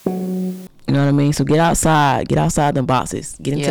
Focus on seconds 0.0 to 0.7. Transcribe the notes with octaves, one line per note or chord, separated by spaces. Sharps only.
F#3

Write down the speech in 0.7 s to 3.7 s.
You know what I mean? So get outside, get outside them boxes, get into Yeah.